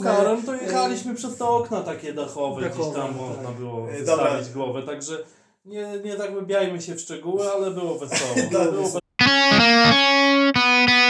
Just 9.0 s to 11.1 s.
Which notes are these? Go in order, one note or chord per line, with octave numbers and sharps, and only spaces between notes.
B3
C#4
G#3
A#3
D#4
C#4
B3
B3